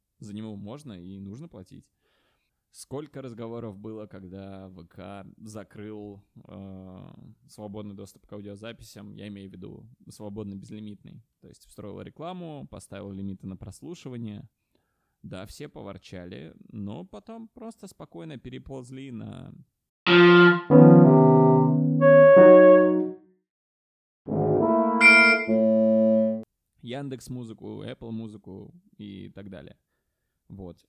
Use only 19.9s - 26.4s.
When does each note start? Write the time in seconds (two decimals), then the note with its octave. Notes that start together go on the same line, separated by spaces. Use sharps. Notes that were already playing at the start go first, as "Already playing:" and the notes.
20.07 F3
20.70 D#3 F3 B3 C#4
21.04 C3
22.02 C#5
22.37 F#3 D#4 F#4
24.27 G#1 D2
24.59 A3 A#3 E4
25.01 F6 C7 D7
25.48 A2